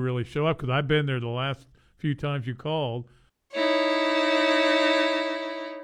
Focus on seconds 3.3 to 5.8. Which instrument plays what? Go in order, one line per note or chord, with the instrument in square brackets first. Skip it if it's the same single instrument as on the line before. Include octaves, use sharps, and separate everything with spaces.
[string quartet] D#4 E4 C#5